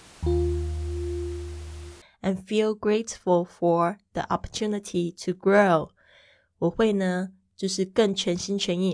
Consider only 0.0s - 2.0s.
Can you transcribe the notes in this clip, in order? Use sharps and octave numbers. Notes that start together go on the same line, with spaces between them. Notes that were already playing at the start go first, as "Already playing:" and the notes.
D#2 F4